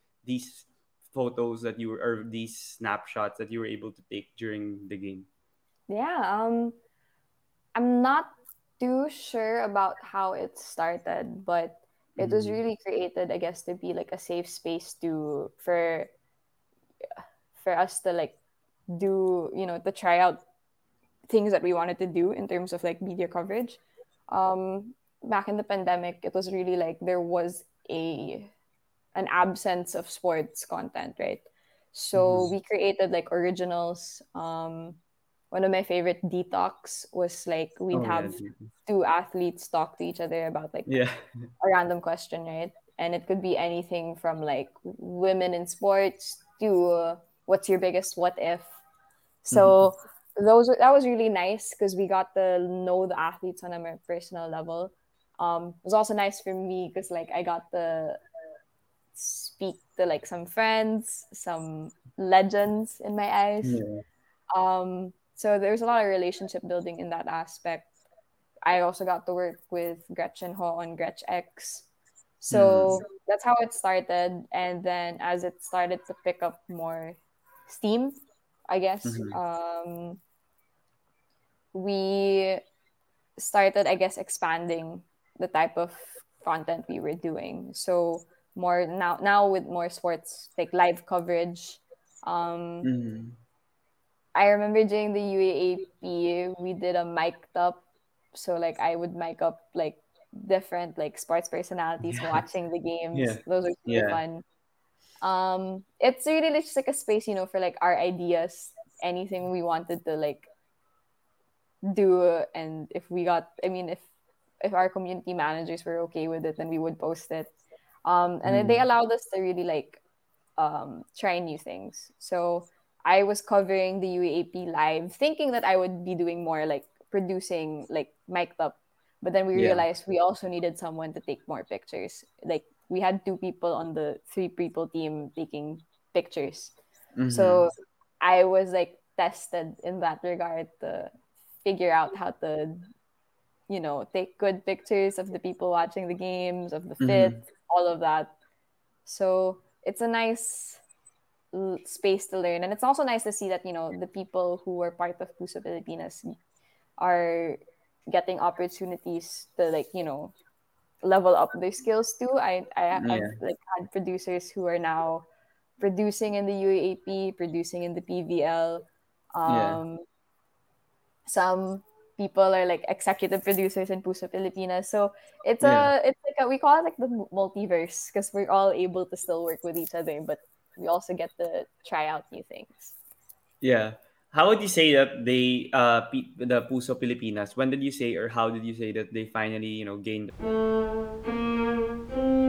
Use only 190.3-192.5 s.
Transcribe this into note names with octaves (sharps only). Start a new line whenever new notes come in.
A3
A#3
C4